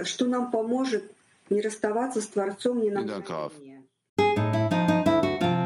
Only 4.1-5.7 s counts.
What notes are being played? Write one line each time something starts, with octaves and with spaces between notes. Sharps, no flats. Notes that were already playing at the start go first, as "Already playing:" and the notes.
G#4
A2 D#4
E4
F3 D#4
D#4
D2 E4
F#4
C3 F3 F4